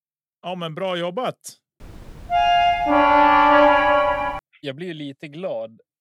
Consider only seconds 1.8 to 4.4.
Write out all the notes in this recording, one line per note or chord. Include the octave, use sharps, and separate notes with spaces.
F5 G#5
C#4 D4 G5 B5